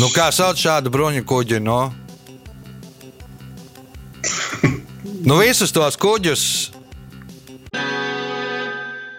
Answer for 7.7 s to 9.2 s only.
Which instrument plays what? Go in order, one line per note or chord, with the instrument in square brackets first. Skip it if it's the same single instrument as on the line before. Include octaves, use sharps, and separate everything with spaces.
[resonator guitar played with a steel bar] C#3 F#3 [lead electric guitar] B3 [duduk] G#4 [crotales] G6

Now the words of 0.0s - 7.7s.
Nu, kā sauc šādu bruņu kuģi? No? Nu, visus tos kuģus